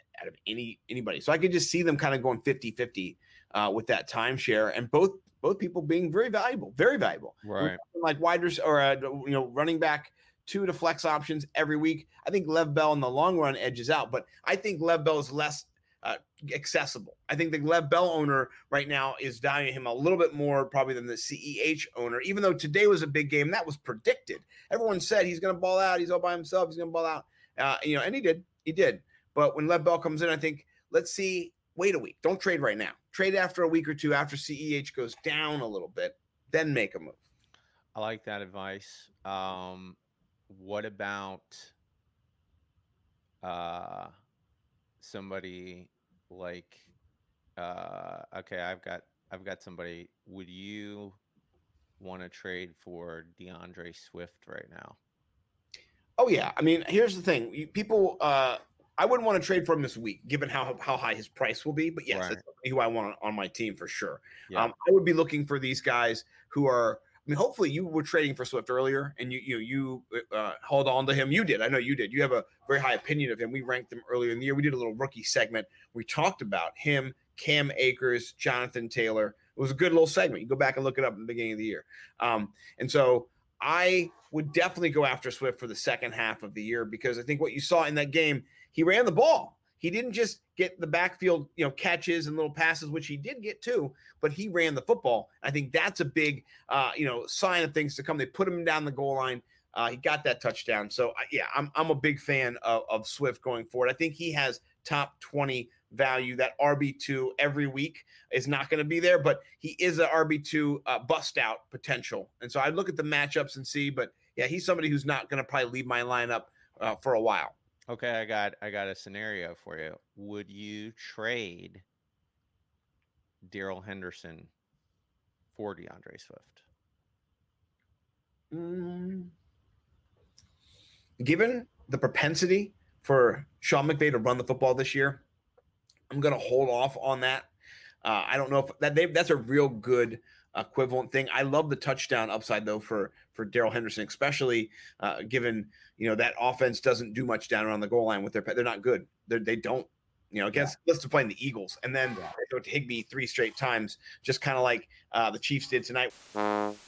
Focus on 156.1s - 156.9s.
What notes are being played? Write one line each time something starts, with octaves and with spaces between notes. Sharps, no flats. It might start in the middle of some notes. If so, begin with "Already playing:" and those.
G#2